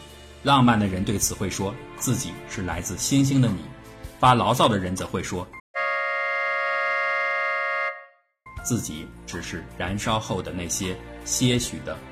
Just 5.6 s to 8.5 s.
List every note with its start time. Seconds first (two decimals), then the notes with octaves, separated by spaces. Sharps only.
5.75 C#5 D#5 F5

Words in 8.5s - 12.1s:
自己只是燃烧后的那些些许的